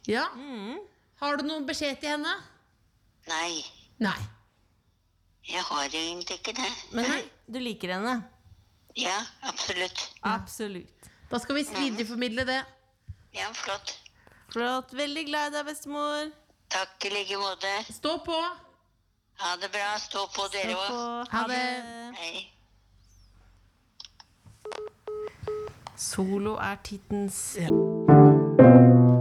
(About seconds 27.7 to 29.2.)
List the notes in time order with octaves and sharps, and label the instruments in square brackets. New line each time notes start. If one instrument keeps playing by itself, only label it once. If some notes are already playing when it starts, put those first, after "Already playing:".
Already playing: [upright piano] E3 A3 E4 G4
[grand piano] D3 [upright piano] E3 A3 E4 G4
[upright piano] B2 B3 F4 [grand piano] C4